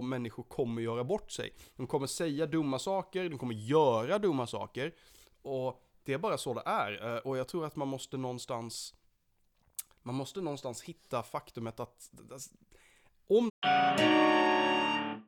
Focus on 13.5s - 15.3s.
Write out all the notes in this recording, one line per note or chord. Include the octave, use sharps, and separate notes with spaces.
C#3 G3 F#5
A2 D4 D#4 F#4 C#5 A#5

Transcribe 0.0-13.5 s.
människor kommer göra bort sig. De kommer säga dumma saker, de kommer göra dumma saker och det är bara så det är eh, och jag tror att man måste någonstans man måste någonstans hitta faktumet att om